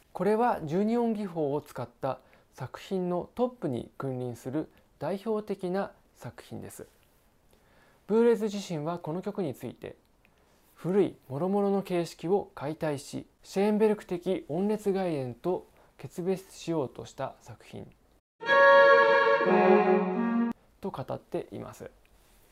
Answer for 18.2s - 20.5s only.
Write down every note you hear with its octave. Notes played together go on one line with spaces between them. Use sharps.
A#4 C#5
F#3 G#3
A#3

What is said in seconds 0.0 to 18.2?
これは12音技法を使った 作品のトップに君臨する代表的な作品です。ブーレズ自身はこの曲について古い諸々の形式を解体しシェーンベルク的音列外縁と決別しようとした作品